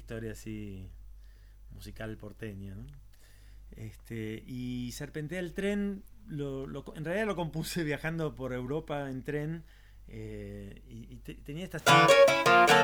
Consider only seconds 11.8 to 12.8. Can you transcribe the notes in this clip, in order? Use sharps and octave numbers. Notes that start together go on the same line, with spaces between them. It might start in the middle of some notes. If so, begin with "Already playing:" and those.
D3 E3 B4 F5
C#4 A#4 C#5
C#4 E4
F3 A#3 F4
D3 F#3 A#3 A4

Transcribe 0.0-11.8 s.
historia así musical porteña. Este, y Serpentea el tren, lo, lo- en realidad lo compuse viajando por Europa en tren eh, y, y te- tenía esta